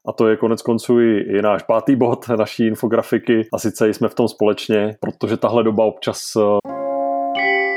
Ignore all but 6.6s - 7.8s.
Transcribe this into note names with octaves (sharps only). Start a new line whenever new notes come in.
C#4 F4
G4 B6 C#7 F#7